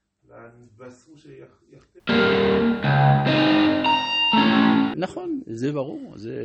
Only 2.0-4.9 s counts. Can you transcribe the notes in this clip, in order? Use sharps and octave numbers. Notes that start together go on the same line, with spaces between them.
G3 A#3
C#2
C4 D#4
A#5
A3 C#4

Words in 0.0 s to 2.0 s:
שיחטאו.